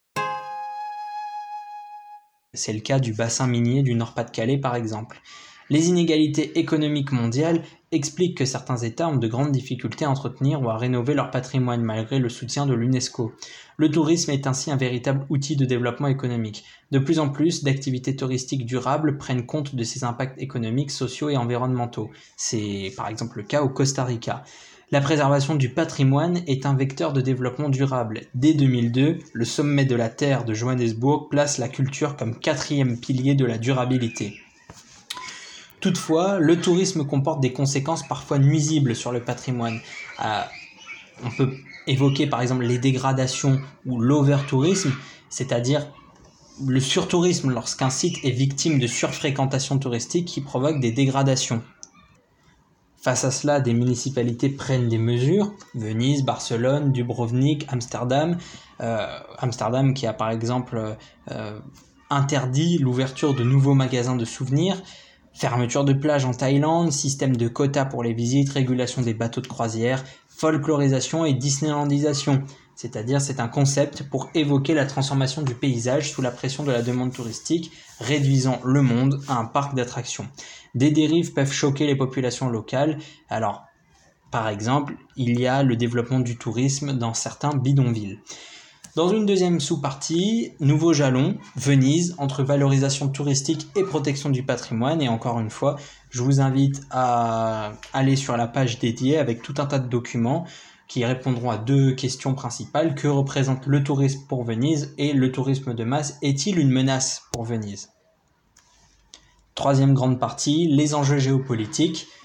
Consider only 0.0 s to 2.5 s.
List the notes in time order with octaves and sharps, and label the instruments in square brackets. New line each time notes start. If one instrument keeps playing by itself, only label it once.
[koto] G#4 C5 [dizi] G#5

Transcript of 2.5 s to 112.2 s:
C'est le cas du bassin minier du Nord-Pas-de-Calais par exemple. Les inégalités économiques mondiales expliquent que certains États ont de grandes difficultés à entretenir ou à rénover leur patrimoine malgré le soutien de l'UNESCO. Le tourisme est ainsi un véritable outil de développement économique. De plus en plus d'activités touristiques durables prennent compte de ces impacts économiques, sociaux et environnementaux. C'est par exemple le cas au Costa Rica. La préservation du patrimoine est un vecteur de développement durable. Dès 2002, le sommet de la Terre de Johannesburg place la culture comme quatrième pilier de la durabilité. Toutefois, le tourisme comporte des conséquences parfois nuisibles sur le patrimoine. Euh, on peut évoquer par exemple les dégradations ou l'overtourisme, c'est-à-dire le surtourisme lorsqu'un site est victime de surfréquentation touristique qui provoque des dégradations. Face à cela, des municipalités prennent des mesures. Venise, Barcelone, Dubrovnik, Amsterdam. Euh, Amsterdam qui a par exemple euh, interdit l'ouverture de nouveaux magasins de souvenirs. Fermeture de plage en Thaïlande, système de quotas pour les visites, régulation des bateaux de croisière, folklorisation et disneylandisation. C'est-à-dire c'est un concept pour évoquer la transformation du paysage sous la pression de la demande touristique, réduisant le monde à un parc d'attractions. Des dérives peuvent choquer les populations locales. Alors, par exemple, il y a le développement du tourisme dans certains bidonvilles. Dans une deuxième sous-partie, nouveau jalon, Venise, entre valorisation touristique et protection du patrimoine. Et encore une fois, je vous invite à aller sur la page dédiée avec tout un tas de documents qui répondront à deux questions principales. Que représente le tourisme pour Venise et le tourisme de masse est-il une menace pour Venise? Troisième grande partie, les enjeux géopolitiques.